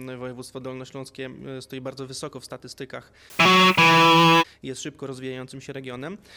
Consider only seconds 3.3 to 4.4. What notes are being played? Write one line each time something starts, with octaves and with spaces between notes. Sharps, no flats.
E3
F#3
E3